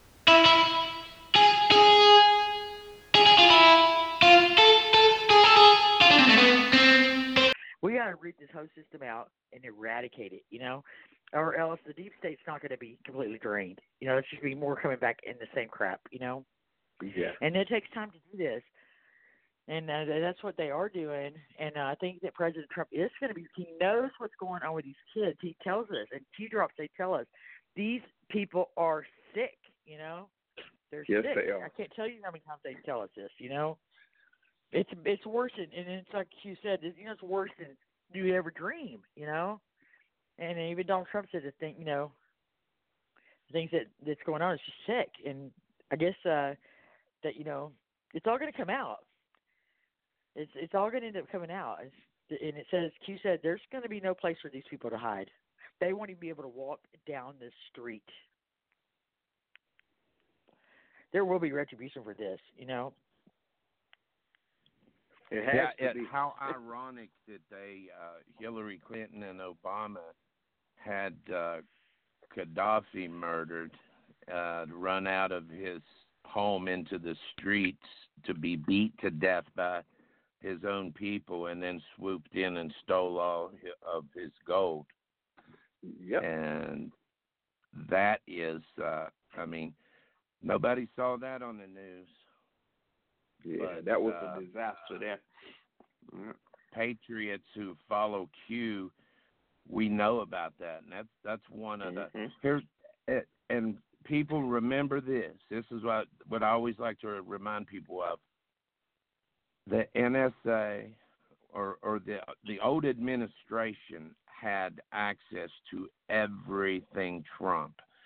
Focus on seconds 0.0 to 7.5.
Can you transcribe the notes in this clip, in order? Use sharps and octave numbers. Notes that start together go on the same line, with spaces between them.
E4
E4
G#4
G#4
G#4
G#4
F4
E4
F4
A4
A4
G#4
A4
G#4
F4
D4
C4
A3
B3
C4
C4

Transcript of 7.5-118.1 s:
We got to root this whole system out and eradicate it, you know, or else the deep state's not going to be completely drained. You know, it's just be more coming back in the same crap, you know. Yeah. And it takes time to do this. And uh, that's what they are doing. And uh, I think that President Trump is going to be, he knows what's going on with these kids. He tells us, and Q drops, they tell us, these people are sick, you know? They're Yes, sick. they are. I can't tell you how many times they tell us this, you know? It's it's worse than, and it's like you said, you know, it's worse than do you ever dream, you know? And even Donald Trump said the thing, you know, the things that that's going on is just sick. And I guess, uh, that, you know, it's all going to come out. It's it's all going to end up coming out. It's, and it says Q said there's going to be no place for these people to hide. They won't even be able to walk down the street. There will be retribution for this, you know. It has yeah, to it, be. how ironic that they uh, Hillary Clinton and Obama had uh, Gaddafi murdered, uh, run out of his home into the streets to be beat to death by his own people, and then swooped in and stole all of his gold. Yep. And that is, uh, I mean, nobody saw that on the news. Yeah, but, that was uh, a disaster there. Yeah. patriots who follow Q, we know about that, and that's that's one of the Mhm. here's eh, and people remember this. This is what what I always like to remind people of. The NSA or or the the old administration had access to everything Trump,